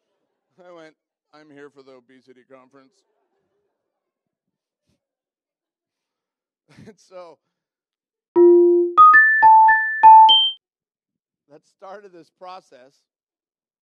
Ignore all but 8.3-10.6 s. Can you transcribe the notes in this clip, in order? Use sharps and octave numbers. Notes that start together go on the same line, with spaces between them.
F4
D#6
A6
A5
A6
A5
G7